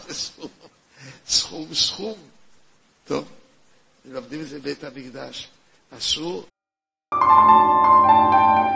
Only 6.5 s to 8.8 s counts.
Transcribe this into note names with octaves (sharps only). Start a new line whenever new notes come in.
D6
C6
A5
C6
A5
C6
G5
A5
G5
G5